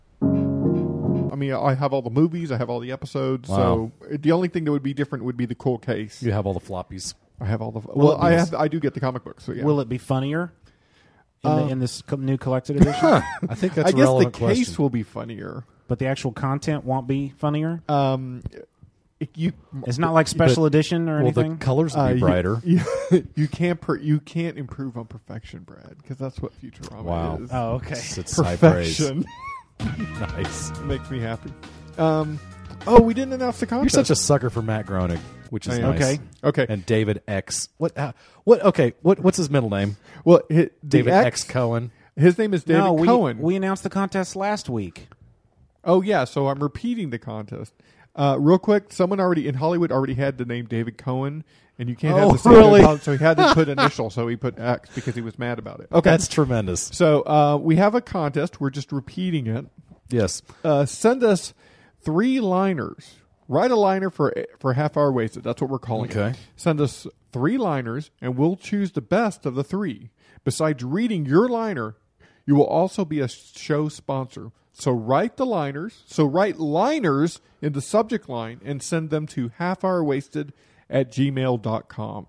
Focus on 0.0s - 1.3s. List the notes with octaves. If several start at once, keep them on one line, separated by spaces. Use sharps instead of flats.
F#2 C#3 G#3 C#4
F#2 D#3 A#3 F4
F#2 C#3 F3 G#3